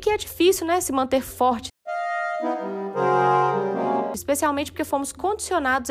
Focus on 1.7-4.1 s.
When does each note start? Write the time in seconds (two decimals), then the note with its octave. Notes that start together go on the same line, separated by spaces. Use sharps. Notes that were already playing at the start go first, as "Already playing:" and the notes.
1.87 D#5 F5
2.42 B3 D#4 E4
2.60 G3
2.95 C#3 F#3 G#4 A#4 C5
3.52 G3
3.73 C3 F#3 G#3 A#3 C#4